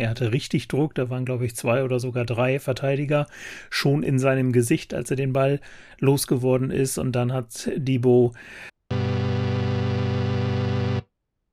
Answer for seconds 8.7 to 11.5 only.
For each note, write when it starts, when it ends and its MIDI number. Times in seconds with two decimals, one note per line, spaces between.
8.91 10.99 43
8.91 10.99 47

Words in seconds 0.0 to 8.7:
Er hatte richtig Druck. Da waren, glaube ich, zwei oder sogar drei Verteidiger schon in seinem Gesicht, als er den Ball losgeworden ist. Und dann hat Debo